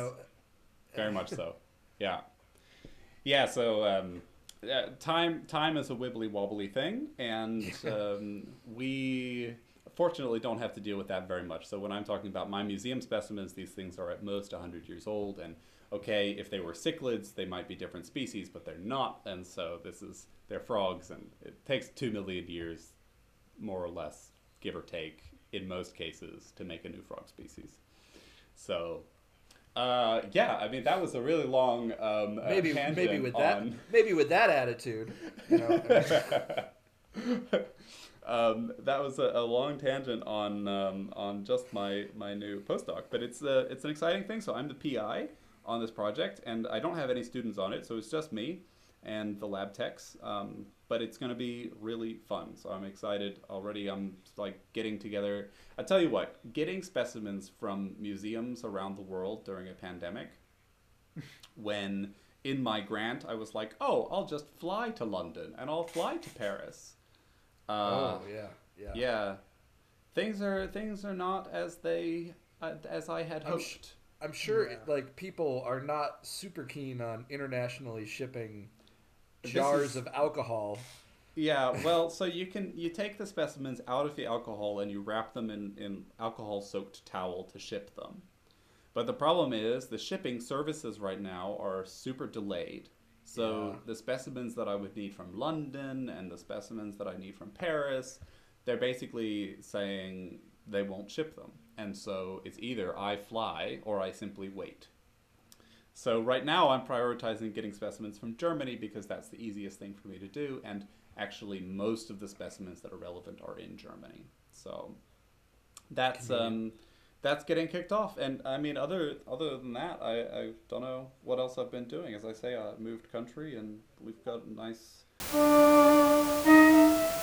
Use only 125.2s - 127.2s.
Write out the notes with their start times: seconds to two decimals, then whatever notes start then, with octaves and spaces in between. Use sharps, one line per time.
125.33 D4 D5
126.45 D#4 D#5
126.75 E5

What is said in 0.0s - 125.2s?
You know, very much so. Yeah, yeah. So um, yeah, time time is a wibbly wobbly thing, and um, we fortunately don't have to deal with that very much. So when I'm talking about my museum specimens, these things are at most 100 years old, and okay, if they were cichlids, they might be different species, but they're not, and so this is they're frogs, and it takes two million years, more or less, give or take, in most cases, to make a new frog species. So, uh, yeah, I mean that was a really long um, uh, maybe tangent maybe with that maybe with that attitude. You know, um, that was a, a long tangent on um, on just my my new postdoc, but it's a, it's an exciting thing. So I'm the PI on this project, and I don't have any students on it, so it's just me and the lab techs. Um, but it's going to be really fun, so I'm excited already. I'm like getting together. I tell you what, getting specimens from museums around the world during a pandemic, when in my grant I was like, oh, I'll just fly to London and I'll fly to Paris. Uh, oh yeah, yeah, yeah, things are things are not as they uh, as I had I'm sh- hoped. I'm sure Yeah. like people are not super keen on internationally shipping jars is- of alcohol. Yeah, well, so you can you take the specimens out of the alcohol and you wrap them in in alcohol soaked towel to ship them. But the problem is the shipping services right now are super delayed. So Yeah. the specimens that I would need from London and the specimens that I need from Paris, they're basically saying they won't ship them. And so it's either I fly or I simply wait. So right now I'm prioritizing getting specimens from Germany because that's the easiest thing for me to do and actually most of the specimens that are relevant are in Germany. So that's um that's getting kicked off and I mean other other than that I, I don't know what else I've been doing. As I say I moved country and we've got nice